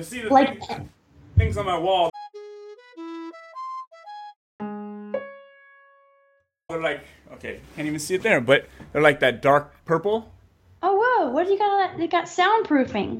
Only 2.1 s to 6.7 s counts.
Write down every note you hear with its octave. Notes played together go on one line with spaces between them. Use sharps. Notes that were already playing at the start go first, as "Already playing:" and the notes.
G#5
G#4
B4
E4
E5
C6
E5
G#5
G#3
C#5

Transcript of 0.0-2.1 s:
see the Like- things, things on my wall.